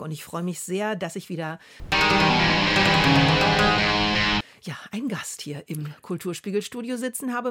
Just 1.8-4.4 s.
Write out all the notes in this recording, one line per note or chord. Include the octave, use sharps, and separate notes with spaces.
D#3 G3
G#3
G3
E3
B2
A#2
G#2
G2
G#2
A#2 G3
E3
G#2 D#3
C#3
D#3
E3
G3
G#3
G#2
G#2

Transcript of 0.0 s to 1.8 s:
Und ich freue mich sehr, dass ich wieder